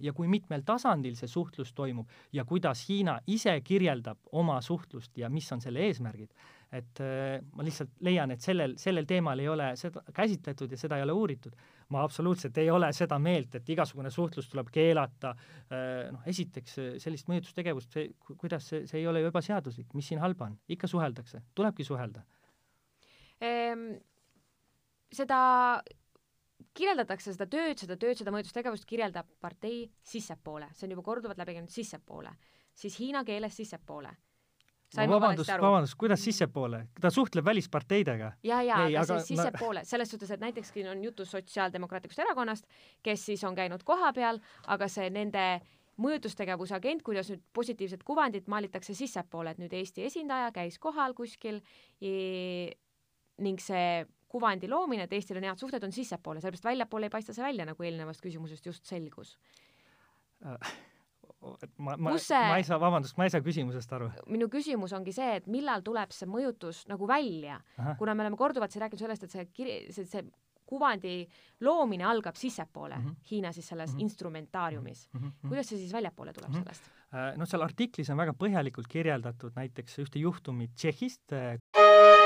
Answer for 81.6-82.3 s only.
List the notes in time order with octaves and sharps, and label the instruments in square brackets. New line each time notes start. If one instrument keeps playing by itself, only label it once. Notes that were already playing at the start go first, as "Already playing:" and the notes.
[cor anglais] G#4 [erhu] D#5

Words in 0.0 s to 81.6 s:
ja kui mitmel tasandil see suhtlus toimub ja kuidas Hiina ise kirjeldab oma suhtlust ja mis on selle eesmärgid. et äh, ma lihtsalt leian, et sellel, sellel teemal ei ole seda käsitletud ja seda ei ole uuritud. ma absoluutselt ei ole seda meelt, et igasugune suhtlus tuleb keelata, äh, noh esiteks sellist mõjutustegevust, see, kuidas see, see ei ole ju ebaseaduslik, mis siin halba on, ikka suheldakse, tulebki suhelda ehm,. seda kirjeldatakse seda tööd, seda tööd, seda mõjutustegevust kirjeldab partei sissepoole, see on juba korduvalt läbi käinud sissepoole, siis hiina keeles sissepoole vabandust, vabandust, kuidas sissepoole? ta suhtleb välisparteidega? ja, ja, aga, aga siis sissepoole selles suhtes, et näiteks siin on jutu Sotsiaaldemokraatlikust Erakonnast, kes siis on käinud kohapeal, aga see nende mõjutustegevuse agent, kuidas nüüd positiivset kuvandit maalitakse sissepoole, et nüüd Eesti esindaja käis kohal kuskil ning see kuvandi loomine, et Eestil on head suhted, on sissepoole, sellepärast väljapoole ei paista see välja, nagu eelnevast küsimusest just selgus. Äh, ma, ma, see... ma ei saa, vabandust, ma ei saa küsimusest aru. minu küsimus ongi see, et millal tuleb see mõjutus nagu välja, kuna me oleme korduvalt siin rääkinud sellest, et see kiri, see, see kuvandi loomine algab sissepoole mm -hmm. Hiina siis selles mm -hmm. instrumentaariumis mm. -hmm. kuidas see siis väljapoole tuleb mm -hmm. sellest? Äh, noh, seal artiklis on väga põhjalikult kirjeldatud näiteks ühte juhtumit Tšehhist, äh,